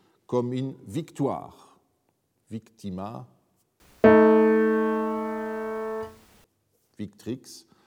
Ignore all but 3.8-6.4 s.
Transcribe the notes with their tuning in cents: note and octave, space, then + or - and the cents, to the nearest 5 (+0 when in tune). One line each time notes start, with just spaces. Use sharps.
A3 +0 D#4 +25